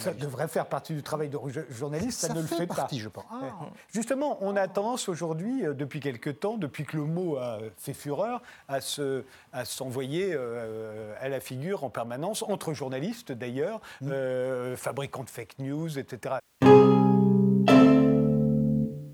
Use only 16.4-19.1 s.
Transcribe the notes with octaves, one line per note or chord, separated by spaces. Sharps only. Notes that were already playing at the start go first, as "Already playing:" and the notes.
C3 G3 G#4
D2 G#2 C4 A4 D5 E5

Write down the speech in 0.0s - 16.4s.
Ça devrait faire partie du travail de journaliste, ça, ne le fait partie, pas. je pense. Ah. Justement, on a tendance aujourd'hui, euh, depuis quelque temps, depuis que le mot a fait fureur, à s'envoyer euh, à la figure en permanence, entre journalistes d'ailleurs, mm. euh, fabricants de fake news, etc.